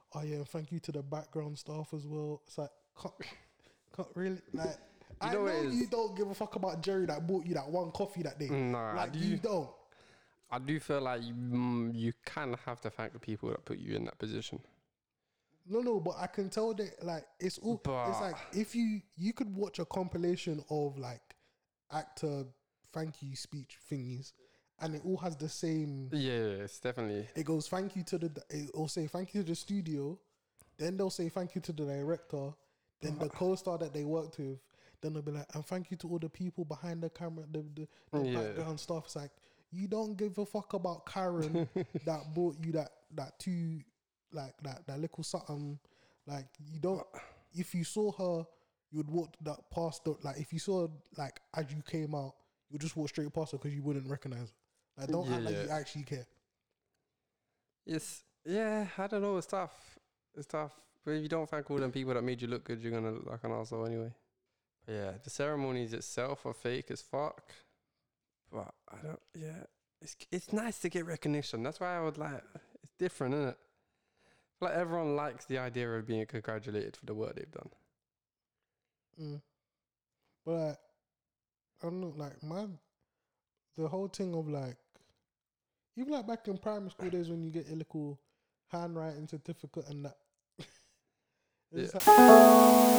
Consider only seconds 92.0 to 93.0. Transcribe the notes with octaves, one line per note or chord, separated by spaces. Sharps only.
G#4
B3
A3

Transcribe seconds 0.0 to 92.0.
Oh yeah, and thank you to the background staff as well. It's like can't, can't really like. I know know, what it is? you don't give a fuck about Jerry that bought you that one coffee that day. Nah, like do you you? don't. I do feel like you, mm, you kind of have to thank the people that put you in that position. No, no, but I can tell that like it's all. But- it's like if you you could watch a compilation of like actor thank you speech thingies, and it all has the same. Yeah, it's definitely. It goes thank you to the. It'll say thank you to the studio, then they'll say thank you to the director, then the co-star that they worked with. Then they'll be like, and thank you to all the people behind the camera, the the, the Yeah. background stuff. It's like you don't give a fuck about Karen that bought you that that two like that that little something. Like you don't. If you saw her, you would walk that past the like. If you saw like as you came out, you would just walk straight past her because you wouldn't recognize her. Like don't act like you actually care. It's yeah. I don't know. It's tough. It's tough. But if you don't thank all them people that made you look good, you're gonna look like an asshole anyway. But yeah, the ceremonies itself are fake as fuck. But I don't. Yeah, it's it's nice to get recognition. That's why I would like. It's different, isn't it? Like everyone likes the idea of being congratulated for the work they've done. Mm. But like, I don't know, like my the whole thing of like even like back in primary school days when you get a little handwriting certificate and that. it's Yeah.